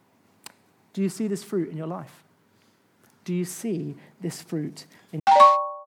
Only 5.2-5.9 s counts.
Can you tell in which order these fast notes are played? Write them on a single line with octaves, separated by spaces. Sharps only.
G5 A#5 D5 C#6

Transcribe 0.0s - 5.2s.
Do you see this fruit in your life? Do you see this fruit in